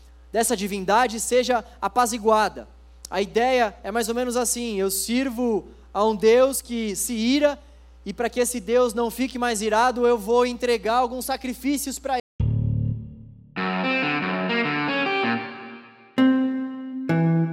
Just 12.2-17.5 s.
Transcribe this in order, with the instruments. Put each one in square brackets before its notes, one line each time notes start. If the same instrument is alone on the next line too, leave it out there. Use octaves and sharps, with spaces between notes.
[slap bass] D1
[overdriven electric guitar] F#2
C4
D3
F#2
A#3
D3
C#4
G4
A#2
[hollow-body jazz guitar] C4
E3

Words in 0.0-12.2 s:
dessa divindade seja apaziguada. A ideia é mais ou menos assim: eu sirvo a um Deus que se ira, e para que esse Deus não fique mais irado, eu vou entregar alguns sacrifícios para